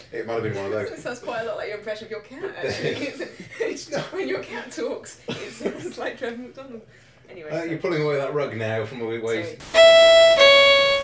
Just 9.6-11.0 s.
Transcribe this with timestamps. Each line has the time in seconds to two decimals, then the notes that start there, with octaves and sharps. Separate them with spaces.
9.74 E5
10.38 C#5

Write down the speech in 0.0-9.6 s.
it might have been one of those. It those. sounds quite a lot like your impression of your cat. Actually, it's, it's not when your cat talks. It sounds like Trevor McDonald. Anyway, Uh, so- you're pulling away that rug now from the way Sorry.